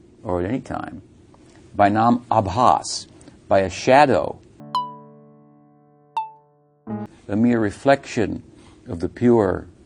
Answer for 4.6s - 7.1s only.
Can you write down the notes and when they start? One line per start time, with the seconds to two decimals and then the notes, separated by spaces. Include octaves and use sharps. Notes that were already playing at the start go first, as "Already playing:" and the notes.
Already playing: D3 A3
4.75 B5
6.17 A5
6.87 A2 G#3